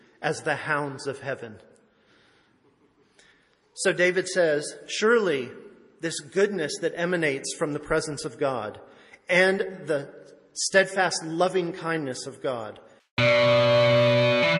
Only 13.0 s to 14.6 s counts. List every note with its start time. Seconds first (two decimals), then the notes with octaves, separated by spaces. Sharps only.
13.19 B2 D5
14.42 E3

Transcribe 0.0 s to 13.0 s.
as the hounds of heaven. So David says, surely this goodness that emanates from the presence of God and the steadfast loving kindness of God